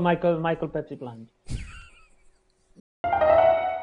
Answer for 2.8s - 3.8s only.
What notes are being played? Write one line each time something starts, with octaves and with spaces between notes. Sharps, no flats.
F5
G5
D#5
E5
F#5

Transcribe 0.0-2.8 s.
Michael, Michael Pepsi Plunge.